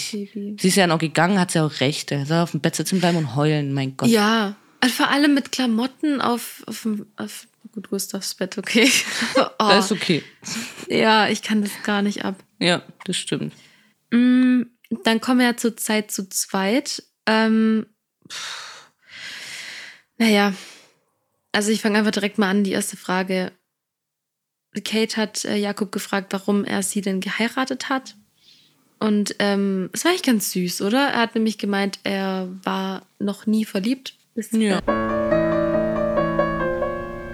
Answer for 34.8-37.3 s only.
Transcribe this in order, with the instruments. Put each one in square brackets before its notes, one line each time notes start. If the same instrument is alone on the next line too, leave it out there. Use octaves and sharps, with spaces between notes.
[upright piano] A2 C#5
D5
E3 D#5
D5
A2 D#5
D5
E3 C#5
C#5
A#2 C5
C#5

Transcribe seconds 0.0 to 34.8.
Sie ist ja noch gegangen, hat sie auch recht. Er soll auf dem Bett sitzen bleiben und heulen, mein Gott. Ja, also vor allem mit Klamotten auf, auf, auf gut, Gustavs Bett, okay. oh, Das ist okay. ja, ich kann das gar nicht ab. Ja, das stimmt. Mm, Dann kommen wir ja zur Zeit zu zweit. Ähm, pff, naja, also ich fange einfach direkt mal an. Die erste Frage. Kate hat äh, Jakob gefragt, warum er sie denn geheiratet hat. Und ähm, es war eigentlich ganz süß, oder? Er hat nämlich gemeint, er war noch nie verliebt, bis Ja.